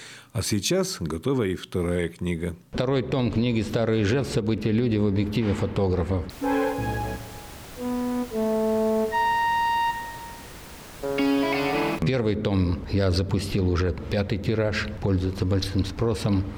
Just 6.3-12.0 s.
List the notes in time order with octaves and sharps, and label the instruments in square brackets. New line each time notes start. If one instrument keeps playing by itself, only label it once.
[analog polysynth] C#4 A4 B4 C5 G5 G#5
B1 A2 G#5
[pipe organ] B3
A3
A#5
[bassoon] C#3
[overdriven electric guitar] C#4
E4
D4 F#5
[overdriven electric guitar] C#2 E3 [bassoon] D3